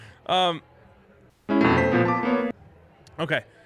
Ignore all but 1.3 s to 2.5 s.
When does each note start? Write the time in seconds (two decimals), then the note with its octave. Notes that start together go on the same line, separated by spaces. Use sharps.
1.49 G#3 C#4 E4
1.61 F2 B2 A3
1.77 C5 B6
1.92 A#2 F3 B3
2.05 A5 D6
2.23 A#3 B3 C#5